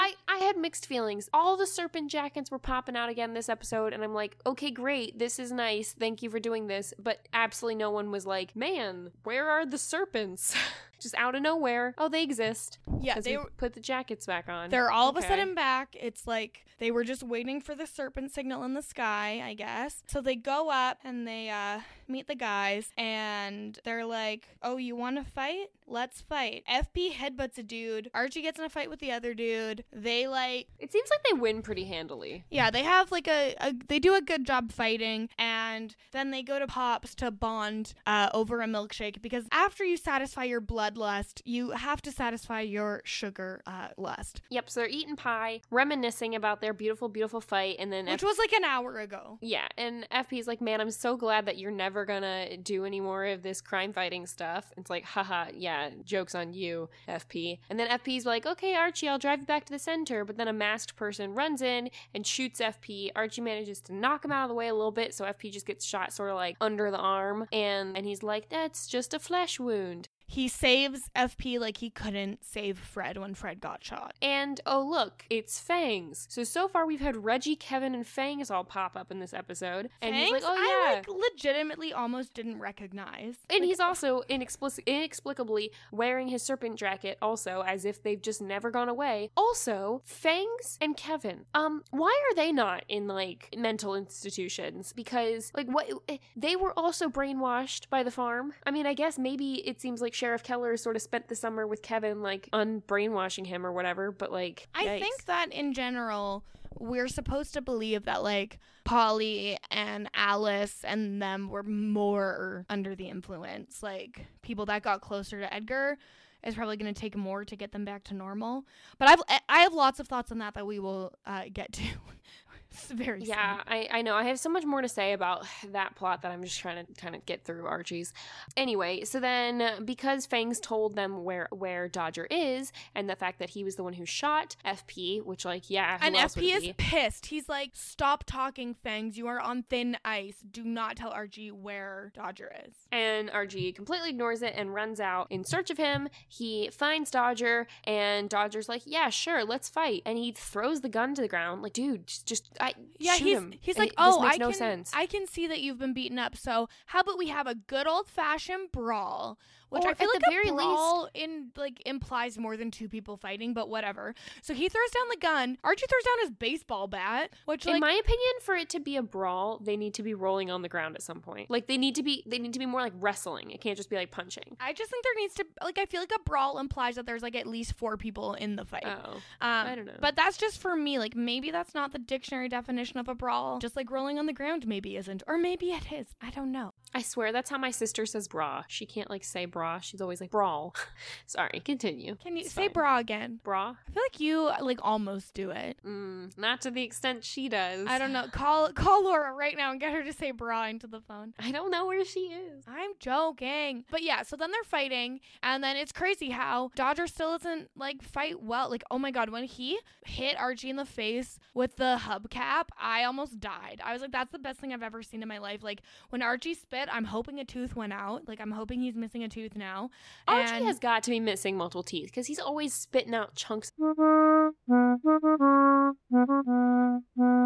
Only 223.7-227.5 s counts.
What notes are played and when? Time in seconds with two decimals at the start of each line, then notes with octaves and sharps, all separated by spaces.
223.79 D#4
223.97 D#4
224.68 B3
225.04 D#4
225.22 D#4
225.39 C#4
226.11 B3
226.28 C#4
226.46 B3
227.17 B3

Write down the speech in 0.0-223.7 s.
I, I had mixed feelings. All the serpent jackets were popping out again this episode, and I'm like, okay, great, this is nice, thank you for doing this. But absolutely no one was like, man, where are the serpents? Just out of nowhere. Oh, they exist. Yeah, 'Cause they were. put the jackets back on. They're all of a sudden back. It's like they were just waiting for the serpent signal in the sky, I guess. So they go up and they uh, meet the guys, and they're like, "Oh, you want to fight? Let's fight." FP headbutts a dude. Archie gets in a fight with the other dude. They like It seems like they win pretty handily. Yeah, they have like a, a they do a good job fighting, and then they go to Pops to bond uh, over a milkshake because after you satisfy your bloodlust, you have to satisfy your sugar uh, lust, Yep, so they're eating pie, reminiscing about their beautiful, beautiful fight, and then which F- was like an hour ago. yeah, and FP's like, man, I'm so glad that you're never gonna do any more of this crime fighting stuff. It's like, haha, yeah, joke's on you, FP. And then FP's like, okay, Archie, I'll drive you back to the center. But then a masked person runs in and shoots FP. Archie manages to knock him out of the way a little bit, so FP just gets shot sort of like under the arm, and and he's like, that's just a flesh wound. He saves FP like he couldn't save Fred when Fred got shot. And oh, look, it's Fangs. So, so far we've had Reggie, Kevin, and Fangs all pop up in this episode. And he's like, oh, I yeah. like legitimately almost didn't recognize. and Like, he's also inexplic- inexplicably wearing his serpent jacket, also as if they've just never gone away. Also, Fangs and Kevin. Um, why are they not in like mental institutions? Because like what they were also brainwashed by the farm. I mean, I guess maybe it seems like Sheriff Keller sort of spent the summer with Kevin, like unbrainwashing him or whatever. But like, I think that in general, we're supposed to believe that like Polly and Alice and them were more under the influence. Like people that got closer to Edgar is probably going to take more to get them back to normal. But I've I have lots of thoughts on that that we will uh, get to. It's very Yeah, I, I know. I have so much more to say about that plot that I'm just trying to kind of get through Archie's. Anyway, so then because Fangs told them where where Dodger is and the fact that he was the one who shot FP, which like yeah, And FP is pissed. He's like, "Stop talking, Fangs. You are on thin ice. Do not tell Archie where Dodger is." And Archie completely ignores it and runs out in search of him. He finds Dodger, and Dodger's like, "Yeah, sure, let's fight." And he throws the gun to the ground, like, "Dude, just, just I Yeah, he's him." he's eh, like, this oh, I no can sense." I can see that you've been beaten up. So how about we have a good old fashioned brawl, which Or I feel at like the a very brawl in like implies more than two people fighting, but whatever. So he throws down the gun. Archie throws down his baseball bat, which in like my opinion for it to be a brawl they need to be rolling on the ground at some point like they need to be they need to be more like wrestling it can't just be like punching I just think there needs to like I feel like a brawl implies that there's like at least four people in the fight. oh Um, I don't know. But that's just for me. Like maybe that's not the dictionary definition of a brawl. Just like rolling on the ground maybe isn't, or maybe it is. I don't know. I swear that's how my sister says bra. She can't like say bra. She's always like brawl. Sorry, continue. Can you It's say fine. bra again? Bra? I feel like you like almost do it. Mm, not to the extent she does. I don't know. Call call Laura right now and get her to say bra into the phone. I don't know where she is. I'm joking. But yeah, so then they're fighting, and then it's crazy how Dodger still doesn't like fight well. Like, oh my god, when he hit Archie in the face with the hubcap, I almost died. I was like, that's the best thing I've ever seen in my life. Like when Archie spit, I'm hoping a tooth went out. Like I'm hoping he's missing a tooth now. Archie And has got to be missing multiple teeth because he's always spitting out chunks